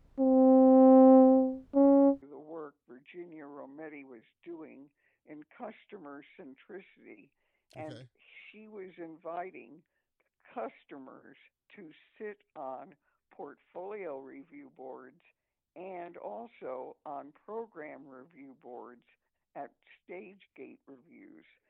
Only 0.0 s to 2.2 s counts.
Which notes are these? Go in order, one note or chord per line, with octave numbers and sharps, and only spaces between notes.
C4
C#4